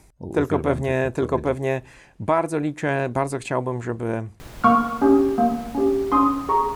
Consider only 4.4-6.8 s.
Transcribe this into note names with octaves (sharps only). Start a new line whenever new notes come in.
A#3 C#6 F6
C#4 G4
A#3
C#4 G4
C#4 C6 D#6
G#4 A#5 C#6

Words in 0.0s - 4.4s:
U- Tylko pewnie, tylko pewnie bardzo liczę, bardzo chciałbym, żeby,